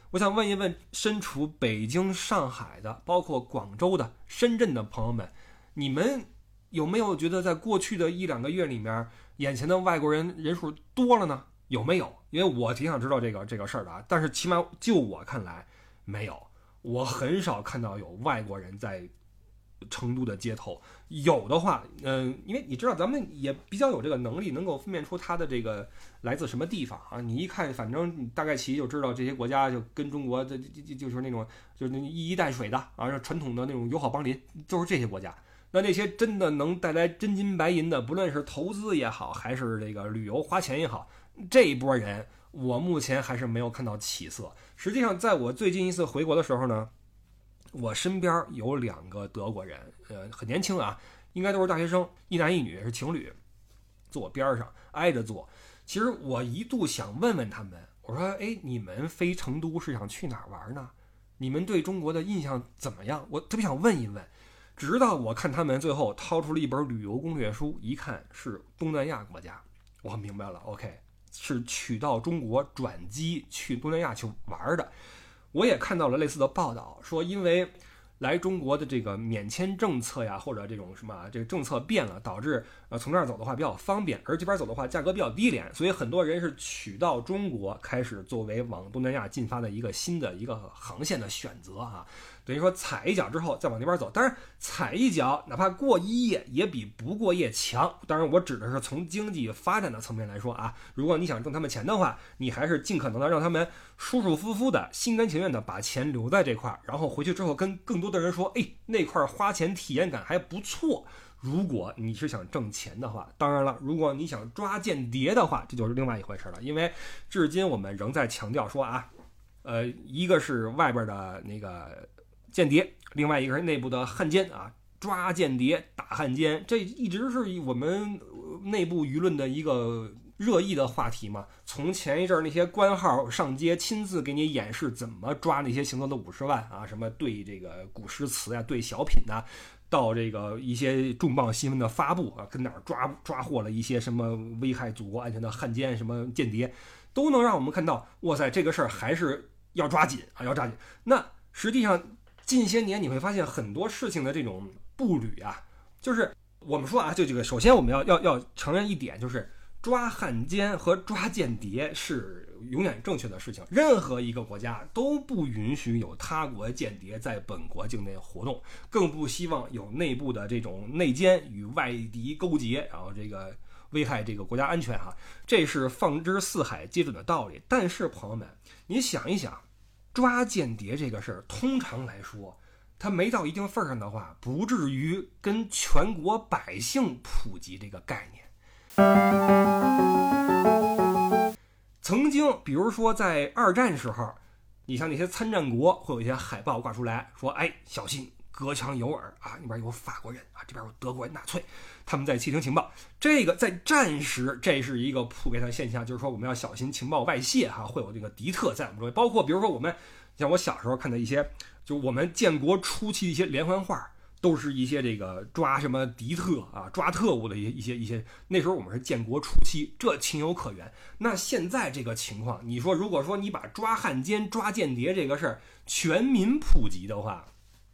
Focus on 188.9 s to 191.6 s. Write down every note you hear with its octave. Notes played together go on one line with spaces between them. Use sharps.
G3 E5
G3 F5
G3 G5
A5
G3 G#5
G3 G#5
C4 G#5
F#3
C#4
C#4
F#3 A5
A3 G#5
A3 G#5
F#3 G#5
F#3 G#5
A3 G5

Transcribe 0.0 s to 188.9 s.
我想问一问身处北京、上海的，包括广州的、深圳的朋友们，你们有没有觉得在过去的一两个月里面，眼前的外国人人数多了呢？有没有？因为我挺想知道这个这个事儿的啊。但是起码就我看来，没有。我很少看到有外国人在。成都的街头有的话，嗯，因为你知道咱们也比较有这个能力，能够分辨出它的这个来自什么地方啊。你一看，反正大概其就知道这些国家就跟中国的就就就是那种就是一衣带水的啊，传统的那种友好邦邻，就是这些国家。那那些真的能带来真金白银的，不论是投资也好，还是这个旅游花钱也好，这一波人我目前还是没有看到起色。实际上，在我最近一次回国的时候呢。我身边有两个德国人，呃，很年轻啊，应该都是大学生，一男一女是情侣，坐我边上挨着坐。其实我一度想问问他们，我说：“哎，你们飞成都是想去哪儿玩呢？你们对中国的印象怎么样？”我特别想问一问。直到我看他们最后掏出了一本旅游攻略书，一看是东南亚国家，我明白了，OK，是取到中国转机去东南亚去玩的。我也看到了类似的报道，说因为来中国的这个免签政策呀，或者这种什么这个政策变了，导致呃从这儿走的话比较方便，而这边走的话价格比较低廉，所以很多人是取到中国开始作为往东南亚进发的一个新的一个航线的选择啊。等于说踩一脚之后再往那边走，当然踩一脚哪怕过一夜也比不过夜强。当然我指的是从经济发展的层面来说啊，如果你想挣他们钱的话，你还是尽可能的让他们舒舒服服的、心甘情愿的把钱留在这块儿，然后回去之后跟更多的人说，哎，那块花钱体验感还不错。如果你是想挣钱的话，当然了，如果你想抓间谍的话，这就是另外一回事了。因为至今我们仍在强调说啊，呃，一个是外边的那个。间谍，另外一个是内部的汉奸啊，抓间谍打汉奸，这一直是我们内部舆论的一个热议的话题嘛。从前一阵那些官号上街亲自给你演示怎么抓那些行走的五十万啊，什么对这个古诗词呀、对小品呐，到这个一些重磅新闻的发布啊，跟哪儿抓抓获了一些什么危害祖国安全的汉奸、什么间谍，都能让我们看到，哇塞，这个事儿还是要抓紧啊，要抓紧。那实际上。近些年你会发现很多事情的这种步履啊，就是我们说啊，就这个，首先我们要要要承认一点，就是抓汉奸和抓间谍是永远正确的事情。任何一个国家都不允许有他国间谍在本国境内活动，更不希望有内部的这种内奸与外敌勾结，然后这个危害这个国家安全。哈，这是放之四海皆准的道理。但是朋友们，你想一想，抓间谍这个事儿，通常来说，他没到一定份儿上的话，不至于跟全国百姓普及这个概念。